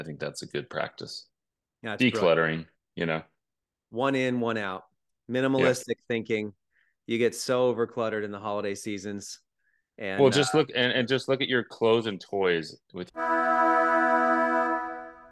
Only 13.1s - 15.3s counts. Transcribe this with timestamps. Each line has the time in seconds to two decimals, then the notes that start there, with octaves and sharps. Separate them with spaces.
13.17 B3 E4